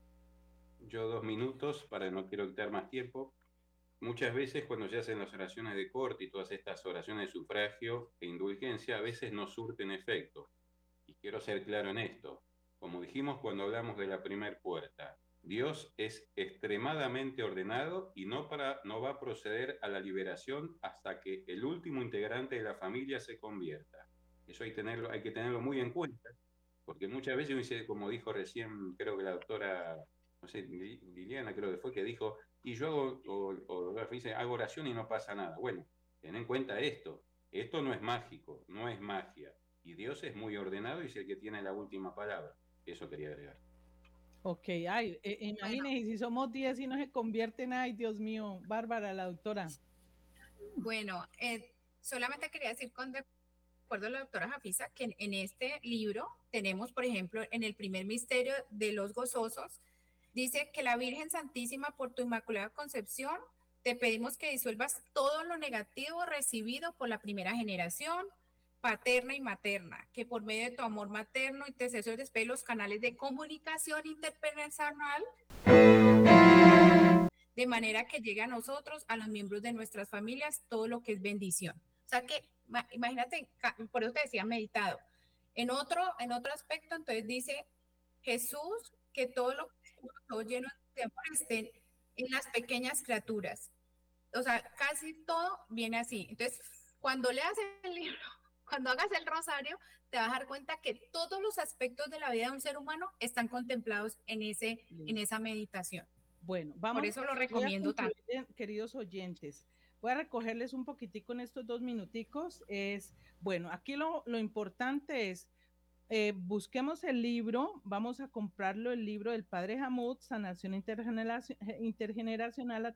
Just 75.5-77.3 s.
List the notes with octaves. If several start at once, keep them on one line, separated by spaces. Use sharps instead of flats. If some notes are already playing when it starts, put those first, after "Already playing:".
A2 A3 B4
F3 F#3 G#3 E4 F4